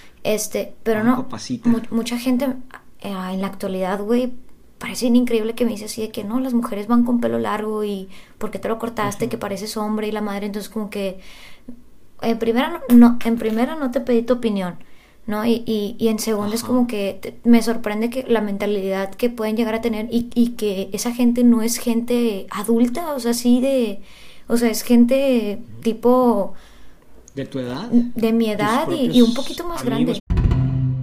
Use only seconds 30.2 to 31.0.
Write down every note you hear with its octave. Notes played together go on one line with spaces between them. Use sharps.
F#2
A#2
A2
C3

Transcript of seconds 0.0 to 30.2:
Este, pero no, mucha gente eh, en la actualidad, güey, parece increíble que me dice así de que no, las mujeres van con pelo largo y porque te lo cortaste, que pareces hombre y la madre, entonces como que en primera no, en primera no te pedí tu opinión, ¿no? Y, y, en segunda es como que me sorprende que la mentalidad que pueden llegar a tener y, y, que esa gente no es gente adulta, o sea, así de, o sea, es gente tipo... ¿De tu edad? De mi edad y, un poquito más grande.